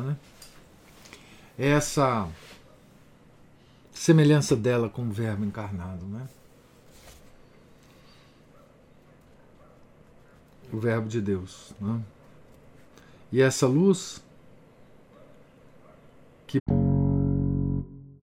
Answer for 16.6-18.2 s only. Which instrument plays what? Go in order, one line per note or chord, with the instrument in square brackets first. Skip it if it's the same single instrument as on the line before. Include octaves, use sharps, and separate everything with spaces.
[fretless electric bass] F#1 C#3